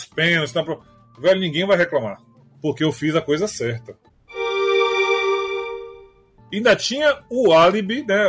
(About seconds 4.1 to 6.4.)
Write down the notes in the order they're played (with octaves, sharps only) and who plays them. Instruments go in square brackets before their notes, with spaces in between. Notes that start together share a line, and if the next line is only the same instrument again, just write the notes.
[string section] G4 A#4 D6